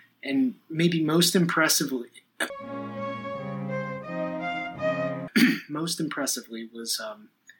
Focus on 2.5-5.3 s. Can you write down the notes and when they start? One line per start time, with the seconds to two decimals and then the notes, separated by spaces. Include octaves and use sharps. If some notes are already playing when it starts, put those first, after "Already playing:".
Already playing: C#5
2.61 A#2 G#3 C#4
2.97 C#5
3.33 C#3 G3 C4
3.69 C5
4.04 F3 C4 D#4 D#5
4.41 F5
4.76 C#3 F3 C4 D#5